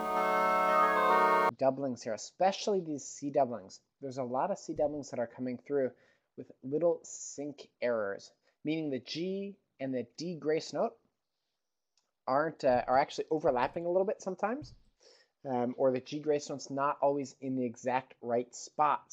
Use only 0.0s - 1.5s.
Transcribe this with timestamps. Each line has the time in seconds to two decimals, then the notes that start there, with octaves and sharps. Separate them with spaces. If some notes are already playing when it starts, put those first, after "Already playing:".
Already playing: F#3 A3 D#4
0.16 A4
0.68 D#5
0.82 C#5
0.95 C5
1.09 F#4 A#4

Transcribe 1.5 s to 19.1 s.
doublings here, especially these C doublings. There's a lot of C doublings that are coming through with little sync errors, meaning the G and the D grace note aren't uh, are actually overlapping a little bit sometimes, um, or the G grace note's not always in the exact right spot.